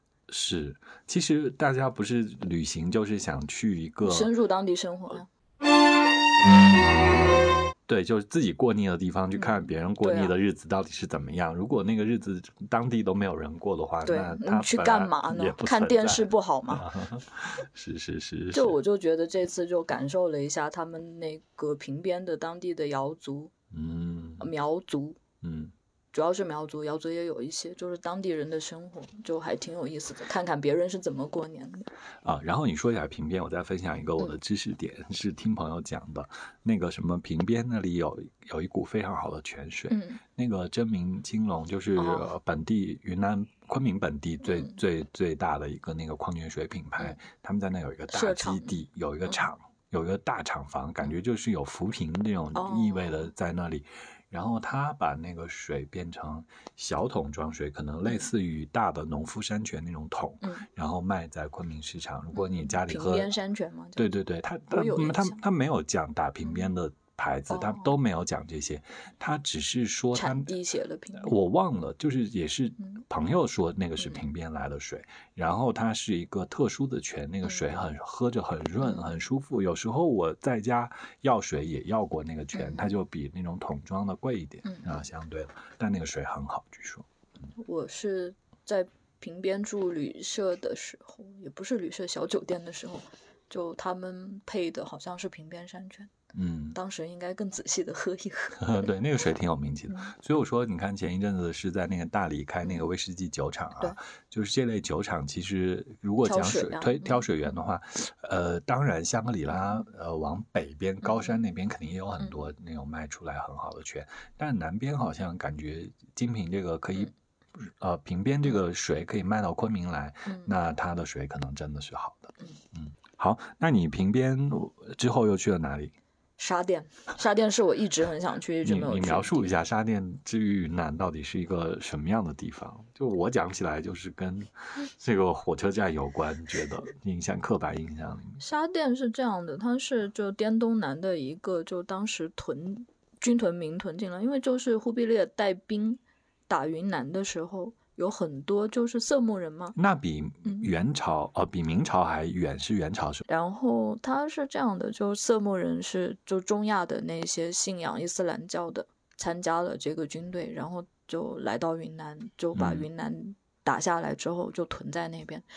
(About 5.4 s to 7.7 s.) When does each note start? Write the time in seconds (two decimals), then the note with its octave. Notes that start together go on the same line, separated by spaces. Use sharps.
5.62 D4 F4 A5
6.04 A#5
6.38 G2 G3
6.76 E2 F#4
7.26 C5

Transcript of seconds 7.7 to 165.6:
对，就是自己过腻的地方，去看别人过腻的日子到底是怎么样。如果那个日子当地都没有人过的话，那他去干嘛呢？看电视不好吗？是是是。就我就觉得这次就感受了一下他们那个平边的当地的瑶族，嗯，苗族，嗯。主要是苗族，瑶族也有一些，就是当地人的生活，就还挺有意思的，看看别人是怎么过年的。啊。然后你说一下平边，我再分享一个我的知识点，是听朋友讲的，那个什么平边那里有有一股非常好的泉水，那个真名金龙就是本地云南昆明本地最最最大的一个那个矿泉水品牌，他们在那有一个大基地，有一个厂，有一个大厂房，感觉就是有扶贫那种意味的在那里。然后他把那个水变成小桶装水，可能类似于大的农夫山泉那种桶，然后卖在昆明市场。如果你家里喝平边山泉吗？对对对，他他他他没有降打平边的。牌子，他都没有讲这些，他只是说他滴血了瓶，我忘了，就是也是朋友说那个是瓶边来的水，然后它是一个特殊的泉，那个水很喝着很润很舒服。有时候我在家要水也要过那个泉，它就比那种桶装的贵一点啊，相对的，但那个水很好，据说。我是在平边住旅社的时候，也不是旅社小酒店的时候，就他们配的好像是平边山泉。嗯，当时应该更仔细的喝一喝。对，那个水挺有名气的。所以我说，你看前一阵子是在那个大理开那个威士忌酒厂啊，就是这类酒厂，其实如果讲水推挑水源的话，呃，当然香格里拉呃往北边高山那边肯定也有很多那种卖出来很好的泉，但南边好像感觉精品这个可以，呃，平边这个水可以卖到昆明来，那它的水可能真的是好的。嗯，好，那你平边之后又去了哪里？沙甸，沙甸是我一直很想去，一直没有去。你描述一下沙甸之于云南到底是一个什么样的地方？就我讲起来，就是跟这个火车站有关，觉得印象刻板印象里面。沙甸是这样的，它是就滇东南的一个，就当时屯军屯民屯进来，因为就是忽必烈带兵打云南的时候。有很多就是色目人嘛？那比元朝呃比明朝还远，是元朝是？然后他是这样的，就色目人是就中亚的那些信仰伊斯兰教的，参加了这个军队，然后就来到云南，就把云南打下来之后就屯在那边。